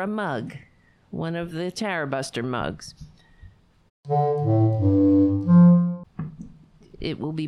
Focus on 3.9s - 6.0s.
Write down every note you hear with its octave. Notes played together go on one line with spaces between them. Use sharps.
D3
A2
G2
F3